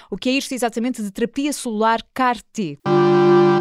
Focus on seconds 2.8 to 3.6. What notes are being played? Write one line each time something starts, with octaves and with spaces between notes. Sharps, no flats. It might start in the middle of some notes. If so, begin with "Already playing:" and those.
D3 G3 F4